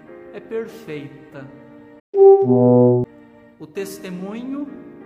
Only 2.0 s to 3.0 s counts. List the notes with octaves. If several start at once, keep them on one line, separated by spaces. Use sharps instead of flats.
G4
B2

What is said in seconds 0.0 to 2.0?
é perfeita,